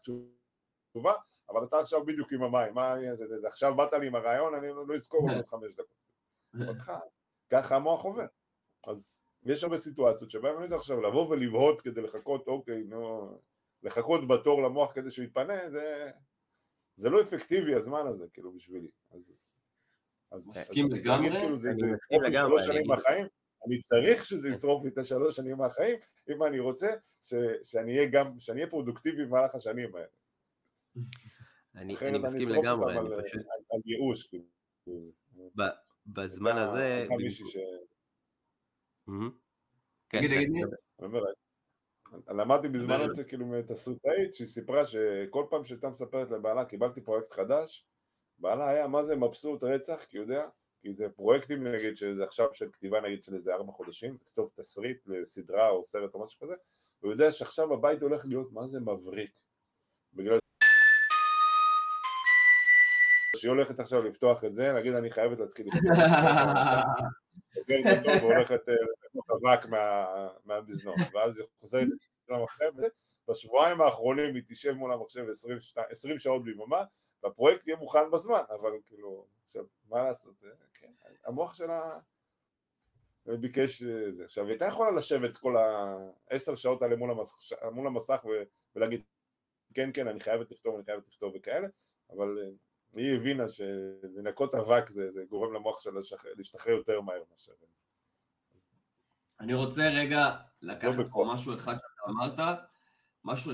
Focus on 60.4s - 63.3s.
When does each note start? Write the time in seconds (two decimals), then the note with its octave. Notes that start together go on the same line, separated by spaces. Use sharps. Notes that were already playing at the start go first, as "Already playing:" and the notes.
60.61 A6
61.10 D#6
62.04 C6
62.26 B6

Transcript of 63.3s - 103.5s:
שהיא הולכת עכשיו לפתוח את זה, נגיד אני חייבת להתחיל לכתוב, סוגרת אותו והולכת אה, אבק מה- מהמזנון, ואז היא חוזרת למחשב, בשבועיים האחרונים היא תשב מול המחשב 20, שת- 20 שעות ביממה, והפרויקט יהיה מוכן בזמן, אבל כאילו, עכשיו, מה לעשות, אה, כן, המוח שלה ביקש אה, זה. עכשיו, היא הייתה יכולה לשבת כל העשר שעות האלה מול המסך, ולהגיד, כן, כן, אני חייבת לכתוב, אני חייבת לכתוב וכאלה, אבל היא הבינה שלנקות אבק זה, זה גורם למוח שלה להשתחרר יותר מהר מאשר... אני רוצה רגע לקחת פה. משהו אחד שאתה אמרת, משהו